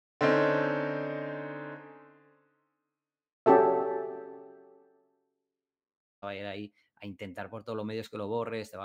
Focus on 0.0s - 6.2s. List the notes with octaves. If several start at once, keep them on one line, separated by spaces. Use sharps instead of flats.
D3 C4 C#4 D#4
C#4 F#4 G4 A4 E5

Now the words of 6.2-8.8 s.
va a ir ahí a intentar por todos los medios que lo borres, te va